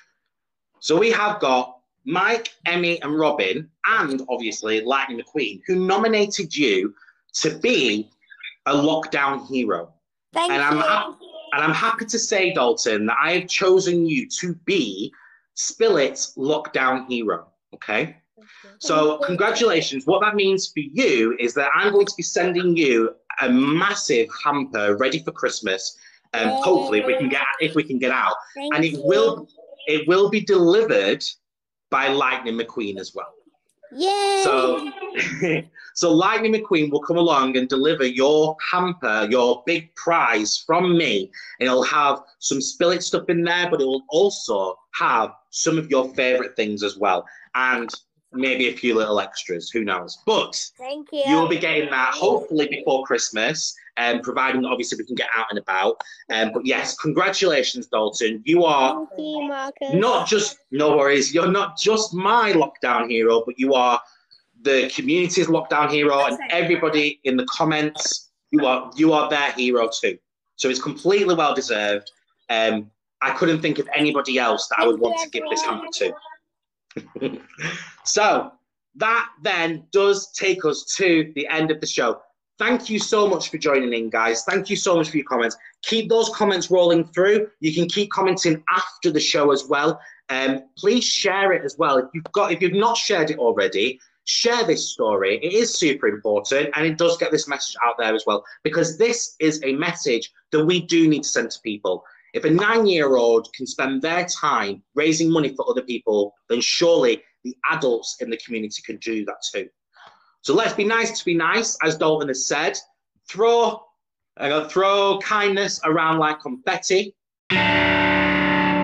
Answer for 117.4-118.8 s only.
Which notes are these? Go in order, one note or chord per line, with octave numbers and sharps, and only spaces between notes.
F#3 D4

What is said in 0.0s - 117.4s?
So we have got Mike, Emmy, and Robin, and obviously Lightning McQueen, who nominated you to be a lockdown hero. Thank and I'm you. and I'm happy to say, Dalton, that I have chosen you to be Spill It's lockdown hero. Okay. So, congratulations. What that means for you is that I'm going to be sending you a massive hamper ready for Christmas. Um, hopefully, if we can get if we can get out, Thank and it you. will it will be delivered by Lightning McQueen as well. Yay! So, so Lightning McQueen will come along and deliver your hamper, your big prize from me. It'll have some Spill It stuff in there, but it will also have some of your favorite things as well. And maybe a few little extras, who knows? But Thank you. you'll be getting that hopefully before Christmas, um, providing obviously we can get out and about. Um, but yes, congratulations, Dalton. You are you, not just no worries you're not just my lockdown hero but you are the community's lockdown hero and everybody in the comments you are you are their hero too so it's completely well deserved um i couldn't think of anybody else that i would want to give this hamper everyone. to so that then does take us to the end of the show Thank you so much for joining in, guys. Thank you so much for your comments. Keep those comments rolling through. You can keep commenting after the show as well. Um, please share it as well. If you've got, if you've not shared it already, share this story. It is super important, and it does get this message out there as well because this is a message that we do need to send to people. If a nine-year-old can spend their time raising money for other people, then surely the adults in the community can do that too. So let's be nice to be nice, as Dalton has said. Throw, uh, throw kindness around like confetti.